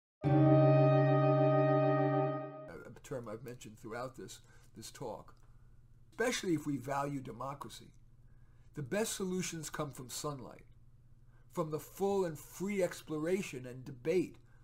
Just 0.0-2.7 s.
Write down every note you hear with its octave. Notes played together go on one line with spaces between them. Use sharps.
C#3 D4 D#4 G4 D#5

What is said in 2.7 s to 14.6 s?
I, a term I've mentioned throughout this, this talk. Especially if we value democracy. The best solutions come from sunlight, from the full and free exploration and debate